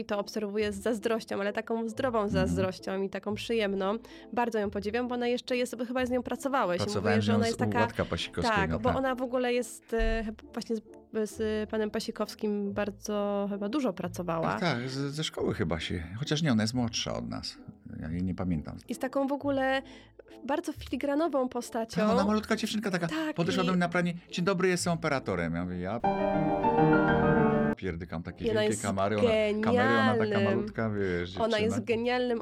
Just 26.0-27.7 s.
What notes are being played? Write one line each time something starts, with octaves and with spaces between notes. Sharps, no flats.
G3 G5
D4 D#5
D#3 F5
G3 G5
A#3 A5
D#3 G5
G3 F6
D#2 G6
D3 D#6
A3
D4